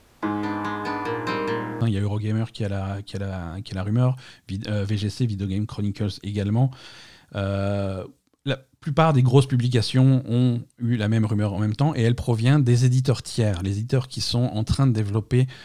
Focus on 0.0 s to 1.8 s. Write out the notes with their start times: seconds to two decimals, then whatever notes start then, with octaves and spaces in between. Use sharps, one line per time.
0.22 G#2 G#3
0.43 B3 D4
0.65 G#3
0.85 B3 D4
1.05 A#2
1.27 G3 C4
1.47 A#2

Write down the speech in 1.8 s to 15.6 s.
hein. Il y a Eurogamer qui a la, qui a la, qui a la rumeur, Vid- euh, VGC, Video Game Chronicles également. Euh, la plupart des grosses publications ont eu la même rumeur en même temps et elle provient des éditeurs tiers, les éditeurs qui sont en train de développer